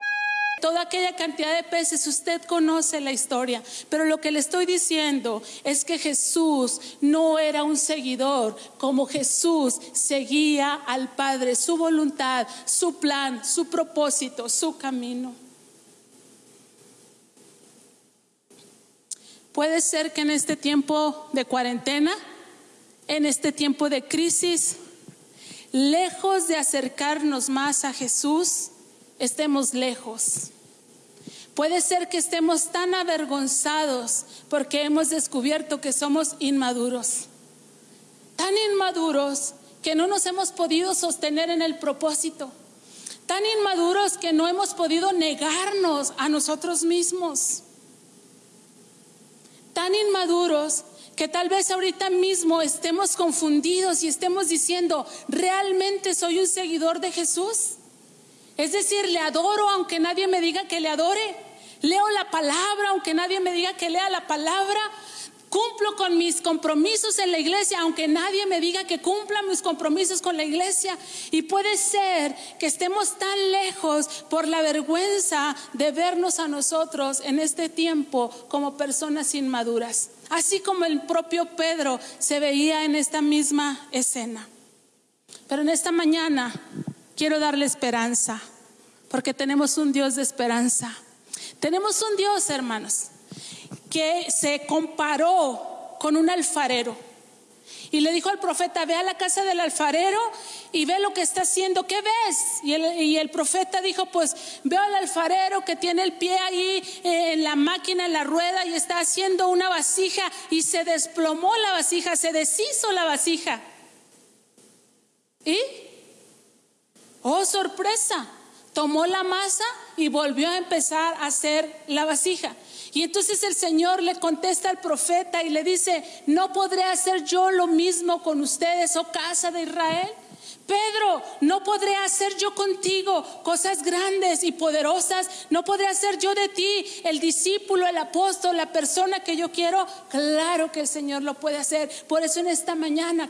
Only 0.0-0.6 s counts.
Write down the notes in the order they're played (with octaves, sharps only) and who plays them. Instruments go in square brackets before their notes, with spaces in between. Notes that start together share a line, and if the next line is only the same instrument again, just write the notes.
[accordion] G#5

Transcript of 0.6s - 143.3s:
toda aquella cantidad de peces. Usted conoce la historia, pero lo que le estoy diciendo es que Jesús no era un seguidor, como Jesús seguía al Padre, su voluntad, su plan, su propósito, su camino. Puede ser que en este tiempo de cuarentena, en este tiempo de crisis, lejos de acercarnos más a Jesús, estemos lejos. Puede ser que estemos tan avergonzados porque hemos descubierto que somos inmaduros, tan inmaduros que no nos hemos podido sostener en el propósito, tan inmaduros que no hemos podido negarnos a nosotros mismos, tan inmaduros que tal vez ahorita mismo estemos confundidos y estemos diciendo, ¿realmente soy un seguidor de Jesús? Es decir, le adoro aunque nadie me diga que le adore. Leo la palabra aunque nadie me diga que lea la palabra. Cumplo con mis compromisos en la iglesia, aunque nadie me diga que cumpla mis compromisos con la iglesia. Y puede ser que estemos tan lejos por la vergüenza de vernos a nosotros en este tiempo como personas inmaduras. Así como el propio Pedro se veía en esta misma escena. Pero en esta mañana quiero darle esperanza, porque tenemos un Dios de esperanza. Tenemos un Dios, hermanos, que se comparó con un alfarero. Y le dijo al profeta, ve a la casa del alfarero y ve lo que está haciendo, ¿qué ves? Y el, profeta dijo, pues veo al alfarero que tiene el pie ahí eh, en la máquina, en la rueda y está haciendo una vasija y se desplomó la vasija, se deshizo la vasija. ¿Y? Oh, sorpresa, tomó la masa y volvió a empezar a hacer la vasija. Y entonces el Señor le contesta al profeta y le dice, ¿no podré hacer yo lo mismo con ustedes, oh casa de Israel? Pedro, no podré hacer yo contigo cosas grandes y poderosas. No podré hacer yo de ti el discípulo, el apóstol, la persona que yo quiero. Claro que el Señor lo puede hacer. Por eso en esta mañana